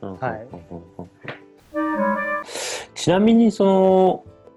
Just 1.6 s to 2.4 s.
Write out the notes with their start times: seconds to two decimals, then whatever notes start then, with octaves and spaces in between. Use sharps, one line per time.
1.75 D#4 D5
1.96 G3 G#3 C#5
2.15 D5